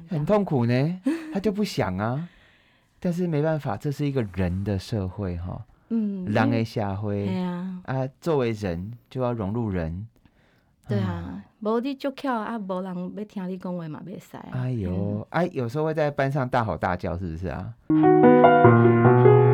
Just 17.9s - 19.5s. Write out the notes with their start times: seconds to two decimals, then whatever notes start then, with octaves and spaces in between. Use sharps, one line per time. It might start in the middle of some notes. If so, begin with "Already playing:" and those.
Already playing: D#3
18.03 F#4
18.23 B3
18.44 F5
18.64 A#2
18.84 F4
19.05 B2
19.25 G#4